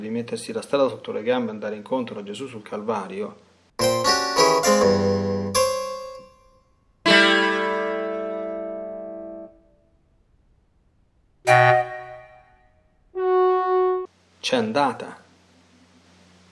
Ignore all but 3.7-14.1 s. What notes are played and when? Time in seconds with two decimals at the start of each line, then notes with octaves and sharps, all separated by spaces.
3.79 A#2 C5 G5
4.05 C#4 D4 F#4 G4
4.36 D#3 E3 C#4 E4 G4 G#4
4.63 G#3 C4 D5 F5
4.81 E2 G2
5.55 C5 C#5 D6
7.06 G3 A3 E4
11.47 B2 D#5 F#5 G5
13.17 F#4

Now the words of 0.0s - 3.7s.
di mettersi la strada sotto le gambe e andare incontro a Gesù sul Calvario,